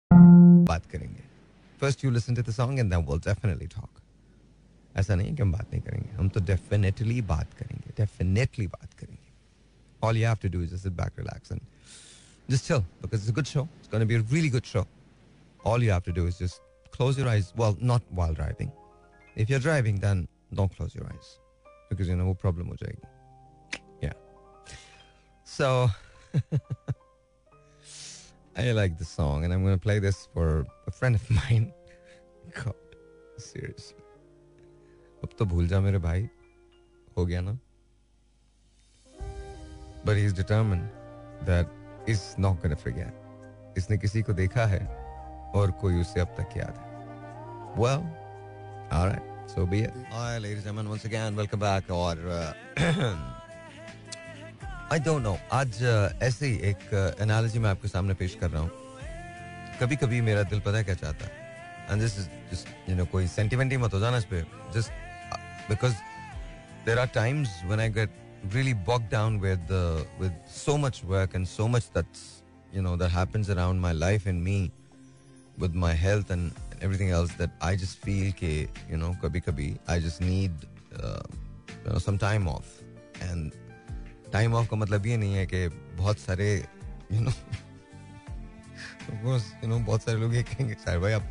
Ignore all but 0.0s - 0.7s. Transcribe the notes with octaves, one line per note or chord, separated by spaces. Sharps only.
F3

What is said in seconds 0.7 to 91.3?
बात करेंगे First you listen to the song and then will definitely talk ऐसा नहीं कि हम बात नहीं करेंगे हम तो डेफिनेटली बात करेंगे डेफिनेटली बात करेंगे all you have to do is sit back relax and just chill because it's a good show. It's going to be a really good show. All you have to do is just close your eyes. Well, not while driving. If you're driving, then don't close your eyes because you know what problem ho jayegi. Yeah. So I like the song, and I'm going to play this for a friend of mine. God, seriously. अब तो भूल जा मेरे भाई। हो गया ना? But is determine that is not gonna forget इसने किसी को देखा है और कोई उसे अब तक याद है। So be it. All right ladies and gentlemen once again welcome back और आई डोंट नो आज uh, ऐसे ही एक एनालॉजी uh, मैं आपके सामने पेश कर रहा हूँ। कभी कभी मेरा दिल पता है क्या चाहता है? And is just you know कोई सेंटिमेंट मत हो जाना इस पे just because there are times when I get really bogged down with uh, with so much work and so much that's you know that happens around my life and me with my health and everything else that I just feel ke you know kabhi kabhi I just need uh, you know, some time off and time off का मतलब ये नहीं है कि बहुत सारे you you know बहुत सारे लोग ये कहेंगे सर भाई आप